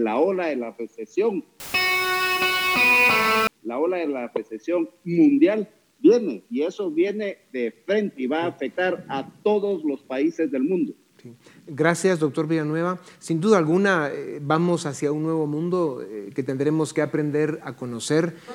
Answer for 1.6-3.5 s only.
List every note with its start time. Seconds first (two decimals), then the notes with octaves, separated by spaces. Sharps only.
1.75 F#4
2.42 F#4
2.76 B3
3.10 A3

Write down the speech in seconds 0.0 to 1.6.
la ola de la recesión